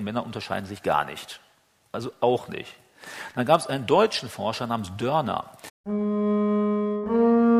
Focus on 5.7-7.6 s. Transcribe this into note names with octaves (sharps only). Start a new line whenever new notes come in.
G#3
A#3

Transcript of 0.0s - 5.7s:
Männern unterscheiden sich gar nicht. Also auch nicht. Dann gab es einen deutschen Forscher namens Dörner,